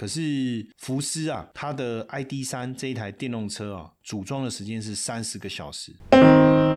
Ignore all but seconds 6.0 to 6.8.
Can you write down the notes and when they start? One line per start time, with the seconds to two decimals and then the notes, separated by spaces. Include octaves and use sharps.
6.12 C4
6.22 D#3